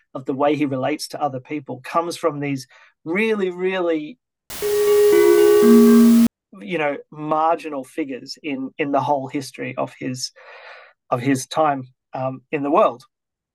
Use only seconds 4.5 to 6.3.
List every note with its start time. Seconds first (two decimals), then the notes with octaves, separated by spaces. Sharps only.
4.62 G#4
4.87 G#4
5.13 F4
5.38 G#4
5.62 A#3
5.87 A#3